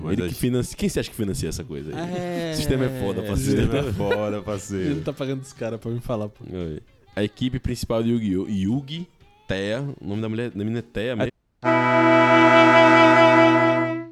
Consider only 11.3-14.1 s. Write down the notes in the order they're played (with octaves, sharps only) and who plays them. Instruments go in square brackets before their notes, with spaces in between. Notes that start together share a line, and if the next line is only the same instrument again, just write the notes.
[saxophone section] B2 E4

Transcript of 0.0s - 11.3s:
Mas Ele é- que financia. Quem você acha que financia essa coisa aí? É, O sistema é foda, o parceiro. sistema é foda, Ele não parceiro. tá pagando os caras pra me falar, pô. Oi. A equipe principal de Yu-Gi-Oh! Yugi, Teia. O nome da mulher da menina é Teia mesmo?